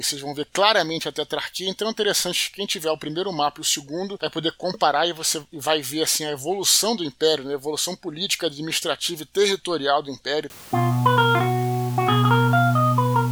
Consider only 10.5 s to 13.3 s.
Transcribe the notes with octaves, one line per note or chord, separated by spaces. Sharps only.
B2 F4
B4
A#4
F4
F#4
F#4
B2 G#4
G#4
A#4
F5
D#5
B4
A#4